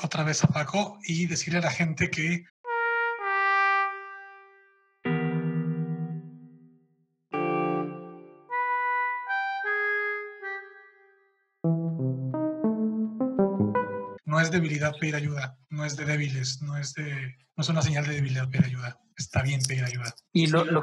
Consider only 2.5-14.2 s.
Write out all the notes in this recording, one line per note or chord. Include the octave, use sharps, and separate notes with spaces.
A#4
G4
D#3 E3 B3 G4 A#4
D3 F3 G4
B4
G5
G#4
G4
E3
C3
D#4
A3
C4
G3
G#2
B4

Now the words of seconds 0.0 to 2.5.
otra vez a Paco y decirle a la gente que